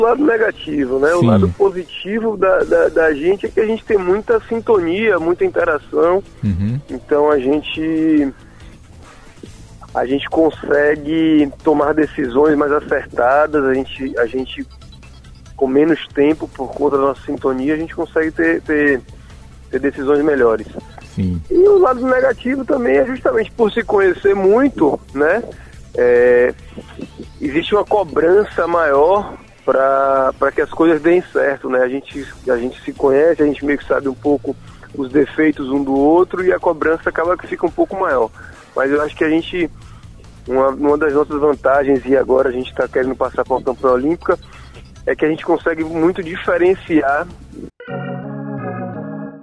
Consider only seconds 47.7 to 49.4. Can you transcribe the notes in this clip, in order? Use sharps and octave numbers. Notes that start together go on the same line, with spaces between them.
B4
C#3 F#3 B3 A#4
C#3 G#3 C#4
A#2 F#3 B3 G#4
D#3 G#3 C#4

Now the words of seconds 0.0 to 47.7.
um lado negativo, né? Sim. O lado positivo da, da, da, gente é que a gente tem muita sintonia, muita interação. Uhum. Então a gente a gente consegue tomar decisões mais acertadas, a gente, a gente com menos tempo, por conta da nossa sintonia, a gente consegue ter, ter, ter decisões melhores. Sim. E o lado negativo também é justamente por se conhecer muito, né? É, existe uma cobrança maior para que as coisas deem certo, né? A gente, a gente se conhece, a gente meio que sabe um pouco os defeitos um do outro e a cobrança acaba que fica um pouco maior. Mas eu acho que a gente uma, uma das nossas vantagens, e agora a gente está querendo passar para a campanha olímpica, é que a gente consegue muito diferenciar